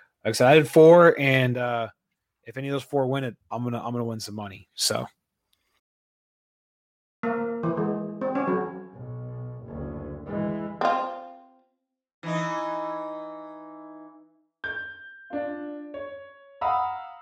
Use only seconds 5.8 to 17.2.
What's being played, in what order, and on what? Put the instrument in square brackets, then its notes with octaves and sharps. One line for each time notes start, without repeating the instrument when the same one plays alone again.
[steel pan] A#3
E3
G#3
C4
C#4
F#3
[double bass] B1
F#1 D2
E3 G#3
[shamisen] C4 F4
[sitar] E3 D#4
[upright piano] G6
D4 F4
C#5
F5 F#5 A#5 B5 D#6 E6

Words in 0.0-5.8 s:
like I said, I did four, and uh, if any of those four win it, I'm gonna I'm gonna win some money. So